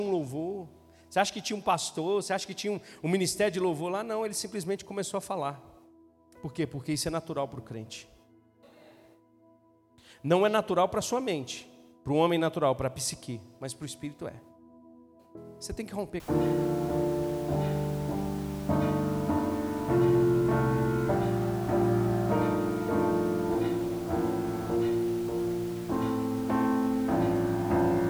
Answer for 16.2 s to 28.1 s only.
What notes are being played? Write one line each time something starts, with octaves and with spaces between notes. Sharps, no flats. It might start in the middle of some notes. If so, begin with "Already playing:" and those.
D#2 D3 F3 A#3
D#2 D3 F3 A#3
D2 D3 G3
D2 D3 G3
G1 G2 D3 A3 D#4
G1 G2 D3 A3 D#4
C2 A#2 F3 A3
C2 A#2 F3 A3
A#1 A#2 G3
A#1 A#2 G3
G2 F3 A3 D#4 A#4
G2 F3 A3 D#4 A#4
A1 A2 F3 A#3
A1 A2 F3 A#3
A#2 F3 A#3
A#2 F3 A#3
A2 A3 C4
A2 A3 C4
A1 G2 F3
A1 G2 F3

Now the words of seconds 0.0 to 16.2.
um louvor? Você acha que tinha um pastor? Você acha que tinha um, um ministério de louvor lá? Não, ele simplesmente começou a falar. Por quê? Porque isso é natural para o crente. Não é natural para a sua mente, para o homem natural, para a psique, mas para o espírito é. Você tem que romper